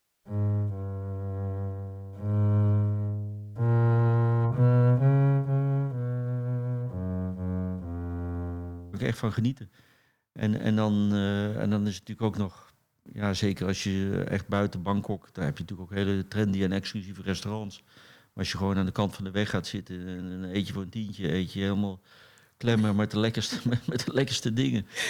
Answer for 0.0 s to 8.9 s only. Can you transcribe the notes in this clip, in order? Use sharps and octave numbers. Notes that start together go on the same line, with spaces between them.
G#2
G2
G#2
A#2
B2
C#3
C#3
B2
F#2
F#2
F2